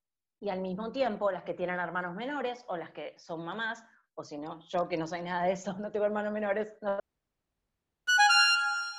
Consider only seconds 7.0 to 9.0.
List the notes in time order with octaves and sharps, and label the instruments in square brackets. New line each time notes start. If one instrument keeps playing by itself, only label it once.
[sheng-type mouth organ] F#6
G#5
F6